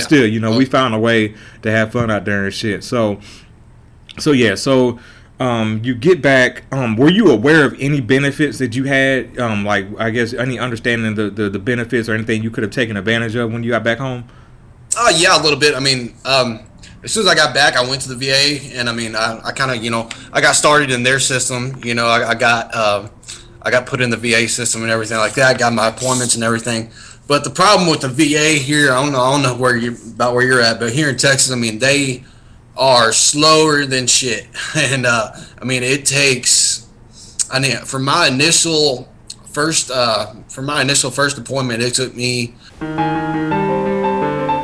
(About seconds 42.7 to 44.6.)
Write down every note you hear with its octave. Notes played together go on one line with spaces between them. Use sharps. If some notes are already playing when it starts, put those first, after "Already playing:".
D#3
D#3 G#5
D#3
D#3
G3 A5
C4
G3
C4 A5
D3
C4
A5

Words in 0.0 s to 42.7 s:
still you know we found a way to have fun out there and shit. So so yeah so um, you get back. Um, were you aware of any benefits that you had? Um, like I guess any understanding the, the, the benefits or anything you could have taken advantage of when you got back home? Uh, yeah, a little bit. I mean, um, as soon as I got back, I went to the VA, and I mean, I, I kind of you know I got started in their system. You know, I, I got uh, I got put in the VA system and everything like that. I got my appointments and everything. But the problem with the VA here, I don't know, I don't know where you about where you're at, but here in Texas, I mean, they are slower than shit. And uh, I mean, it takes. I mean, for my initial first, uh, for my initial first appointment, it took me